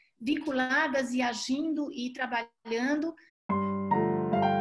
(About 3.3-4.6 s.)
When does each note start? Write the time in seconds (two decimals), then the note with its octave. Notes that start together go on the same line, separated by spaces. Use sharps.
3.49 G2 C6
3.91 D3 F3 A3 A#5
4.32 G2 F5
4.42 G5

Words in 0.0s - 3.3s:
vinculadas e agindo e trabalhando